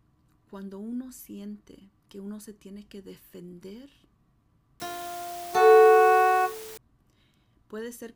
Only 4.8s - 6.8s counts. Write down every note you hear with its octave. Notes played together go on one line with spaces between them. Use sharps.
F4
F#4 A4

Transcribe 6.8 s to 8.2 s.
puede ser